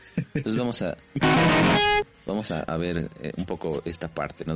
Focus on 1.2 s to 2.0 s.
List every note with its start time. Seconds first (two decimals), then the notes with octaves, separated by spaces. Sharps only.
1.23 D#3 C4 F#4
1.36 E3 F#3 G3 A#3 D#4 E4
1.49 D3 E3 G3 B3 D#4
1.62 F2 D#3 G#3 A3
1.74 G#4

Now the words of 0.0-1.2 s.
Entonces vamos a,